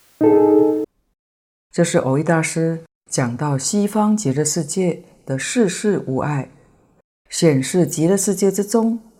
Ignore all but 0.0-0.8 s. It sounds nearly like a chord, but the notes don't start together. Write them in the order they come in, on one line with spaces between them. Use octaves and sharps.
D#4 A4 G#4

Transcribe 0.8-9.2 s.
这是蕅益大师讲到西方极乐世界的世事无碍，显示极乐世界之中，